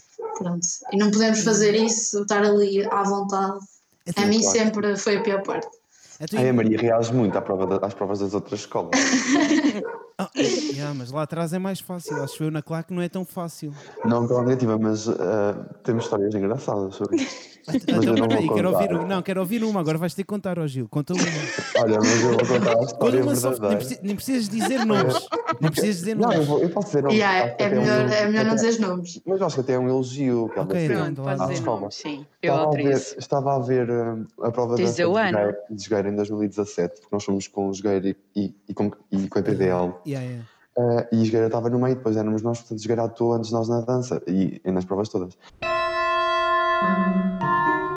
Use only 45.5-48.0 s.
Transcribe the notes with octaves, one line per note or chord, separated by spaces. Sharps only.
F4 E5
F4
F#3 G3
D3 F4 A#5
D#4 F#4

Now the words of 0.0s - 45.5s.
Pronto. E não podemos fazer isso, estar ali à vontade. Então, A mim claro. sempre foi a pior parte. então, Aí a Maria reage muito à prova da- às provas das outras escolas. ah, yeah, mas lá atrás é mais fácil, acho eu na claque não é tão fácil. Não pela negativa, mas ah, temos histórias engraçadas sobre isso. Mas Então, eu não peraí, vou quero contar. ouvir, não, quero ouvir uma, agora vais ter que contar ao Gil, conta uma. Olha, mas eu vou contar a Conta história uma só, nem, verdadeira. preci- nem precisas dizer nomes, nem precisas dizer Não, eu, nomes. vou, eu posso dizer não. Yeah, é, um- melhor, é melhor não dizer os nomes. Mas eu acho que até é um elogio que ela Ok, fez. então, pronto, lá. pode Ah, dizer desculpa. não. Sim, eu Estava a, ver, estava a ver ah, a prova da Diz o ano. Jogueira- de Jogueira em 2017, porque nós fomos com o Jogueira e, e, e com, e com a PDL. Yeah, yeah. Uh, e a Jogueira estava no meio, depois éramos nós, portanto, a Jogueira atuou antes de nós na dança e, e nas provas todas.